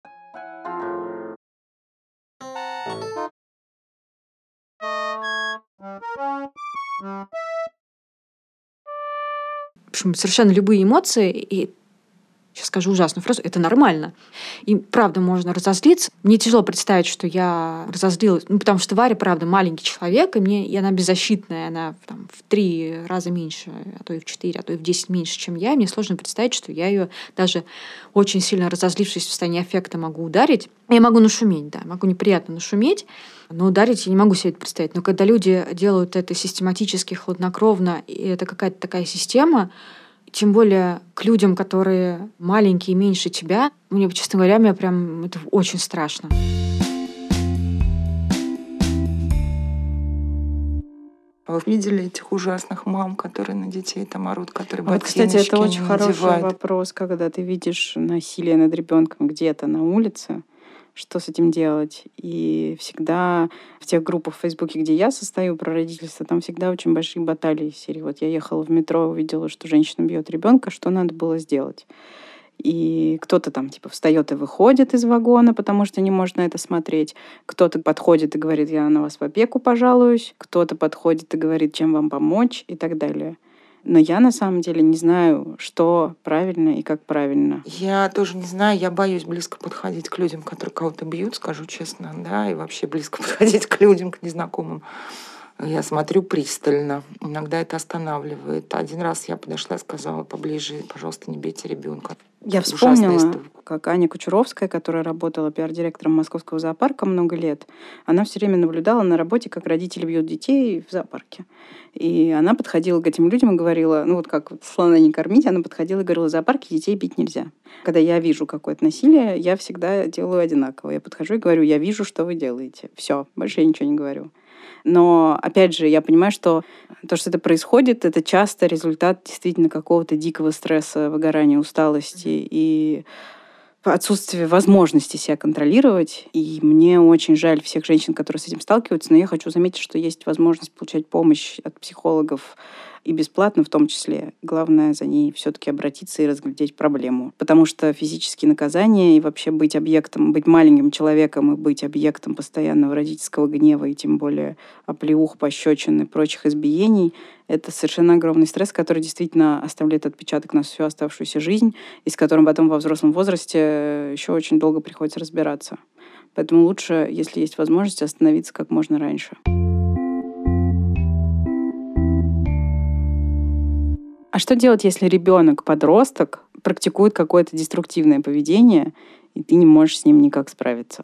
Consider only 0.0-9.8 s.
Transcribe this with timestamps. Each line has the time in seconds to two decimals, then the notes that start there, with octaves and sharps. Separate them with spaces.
0.05 G#5
0.34 E4 F#5 G#5
0.64 F3 C4 F4 G#4
0.80 A2 D#3
2.41 C4
2.55 F#5 A5 A#5
2.86 A1 C#6
3.02 A4 A5
3.16 D#4 F4
4.82 A3 D#5
5.23 G#6
5.81 G3
6.02 A#4
6.16 C#4
6.57 D6
6.75 C#6
7.01 G3
7.34 E5
8.88 D5